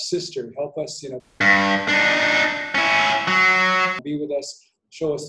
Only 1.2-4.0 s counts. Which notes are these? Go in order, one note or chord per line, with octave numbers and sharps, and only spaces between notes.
G2
D4 D#4
C#4 E4
F#3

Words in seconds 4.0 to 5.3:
be with us, show us